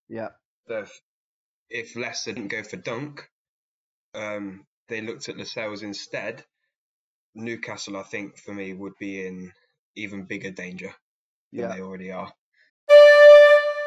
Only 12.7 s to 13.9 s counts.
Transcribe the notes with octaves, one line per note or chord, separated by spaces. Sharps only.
D5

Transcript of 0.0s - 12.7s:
Yeah. If, if Leicester didn't go for Dunk, um, they looked at Lascelles instead. Newcastle, I think, for me, would be in even bigger danger than yeah. they already are.